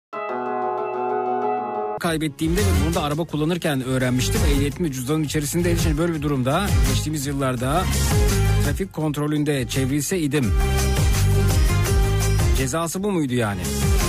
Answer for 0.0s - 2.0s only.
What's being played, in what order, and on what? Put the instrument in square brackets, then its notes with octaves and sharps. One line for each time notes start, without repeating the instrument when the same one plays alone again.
[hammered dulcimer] G#3 E5
B2
G#3
B2
G#3 E5
B2
G#3 F#5
B2
G#3 E5
A2
G#3